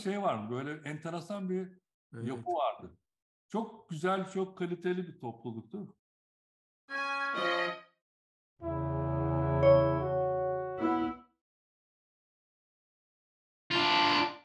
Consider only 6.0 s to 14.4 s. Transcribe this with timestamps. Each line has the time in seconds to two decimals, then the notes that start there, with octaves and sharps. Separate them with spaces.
6.91 C#4 G#5
7.34 F3 D#5
8.63 E2 C#3 E4
9.63 C#5
10.01 F#4
10.78 B3 E4
13.71 D4 F4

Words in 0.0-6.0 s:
şey vardı böyle enteresan bir evet. yapı vardı. Çok güzel, çok kaliteli bir topluluktu.